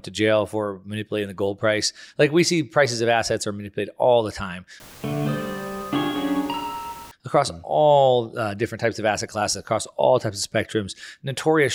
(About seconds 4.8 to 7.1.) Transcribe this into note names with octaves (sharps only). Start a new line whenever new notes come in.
D3 A3
G3 C5 D5 D#6
D4 F4 G4 G#4 C#6
F#3 C#4 D4 G#4 C#5
A#5 E6